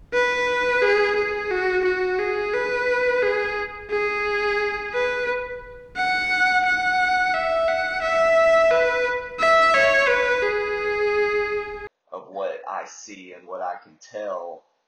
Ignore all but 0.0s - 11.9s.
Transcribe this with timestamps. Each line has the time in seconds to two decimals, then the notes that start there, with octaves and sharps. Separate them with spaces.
0.14 B4
0.82 G#4
1.17 G#4
1.51 F#4
1.85 F#4
2.19 G#4
2.54 B4
3.23 G#4
3.91 G#4
4.93 B4
5.97 F#5
6.66 F#5
7.34 E5
7.68 F#5
8.02 E5
8.71 B4
9.39 E5
9.74 C#5
10.08 B4
10.43 G#4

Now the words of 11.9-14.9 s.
of what I see and what I can tell